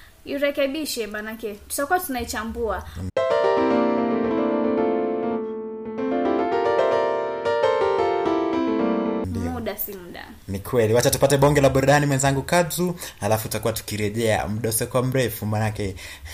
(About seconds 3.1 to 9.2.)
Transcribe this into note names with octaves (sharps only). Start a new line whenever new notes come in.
C5 E5
A#4 D5
G4 A#4
C4 E4
A#3 D4
A#3 D4
A3 C4
A3 C4
E4
A#3 D4
A#3 D4
A3 C4
F4 A4
A#3
A3
A3
A3 C4
D4 F4
E4 G4
F4 A4
G4 A#4
A#4 D5
C5 E5
A#4 D5
A#4 D5
A4 C5
G4 A#4
F4 A4
E4 G4
C4 E4
A3
G3 A#3
A3